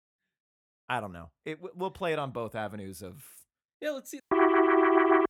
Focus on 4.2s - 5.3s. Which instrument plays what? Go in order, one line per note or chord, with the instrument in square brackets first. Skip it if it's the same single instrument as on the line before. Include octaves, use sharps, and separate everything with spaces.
[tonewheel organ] E4 F#4 G4